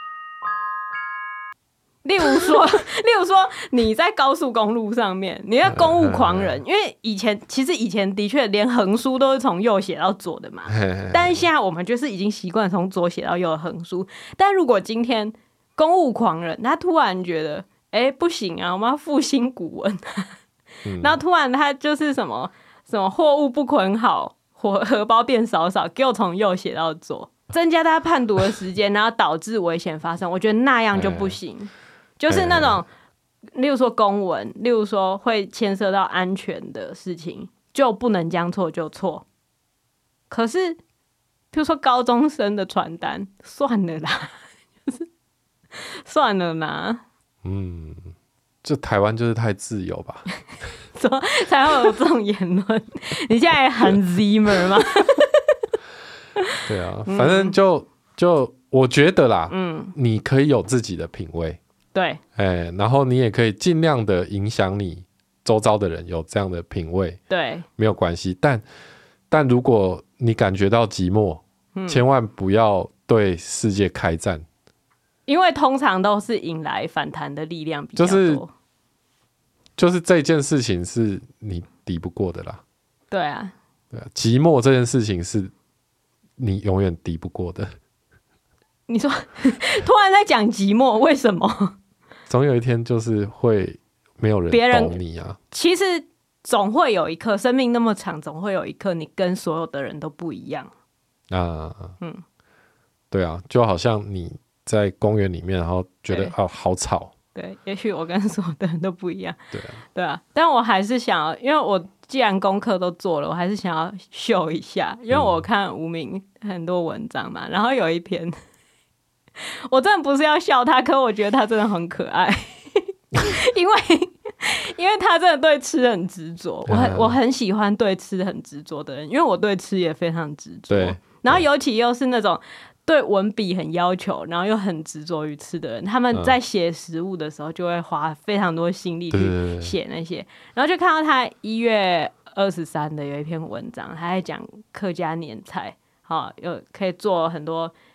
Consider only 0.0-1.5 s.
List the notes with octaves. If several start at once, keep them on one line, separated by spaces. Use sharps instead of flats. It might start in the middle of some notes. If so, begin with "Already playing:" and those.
Already playing: D#6 A#6 F7
C6 D#6 G#6
C6 F6 G#6 C#7 F7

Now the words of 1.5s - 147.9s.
例如说，例如说，你在高速公路上面，你在公务狂人，因为以前其实以前的确连横书都是从右写到左的嘛，但是现在我们就是已经习惯从左写到右的横书。但如果今天公务狂人他突然觉得，哎、欸，不行啊，我们要复兴古文，然后突然他就是什么什么货物不捆好，荷 荷包变少少，给我从右写到左，增加他判读的时间，然后导致危险发生，我觉得那样就不行。就是那种，例如说公文，例如说会牵涉到安全的事情，就不能将错就错。可是，比如说高中生的传单，算了啦，就是算了啦。嗯，就台湾就是太自由吧？怎么才会有这种言论？你现在很 Zimmer 吗？对啊，反正就、嗯、就我觉得啦，嗯，你可以有自己的品味。对，哎，然后你也可以尽量的影响你周遭的人有这样的品味，对，没有关系。但但如果你感觉到寂寞，嗯，千万不要对世界开战，因为通常都是引来反弹的力量比较多。就是就是这件事情是你敌不过的啦。对啊，对啊，寂寞这件事情是你永远敌不过的。你说突然在讲寂寞，为什么？总有一天就是会没有人懂你啊！其实总会有一刻，生命那么长，总会有一刻你跟所有的人都不一样啊。嗯，对啊，就好像你在公园里面，然后觉得哦好吵。对，也许我跟所有的人都不一样。对啊，对啊，但我还是想要，因为我既然功课都做了，我还是想要秀一下，因为我看无名很多文章嘛，然后有一篇。我真的不是要笑他，可我觉得他真的很可爱，因为因为他真的对吃很执着，我很我很喜欢对吃很执着的人，因为我对吃也非常执着。然后尤其又是那种对文笔很要求，然后又很执着于吃的人，他们在写食物的时候就会花非常多心力去写那些，然后就看到他一月二十三的有一篇文章，他在讲客家年菜，好，有可以做很多。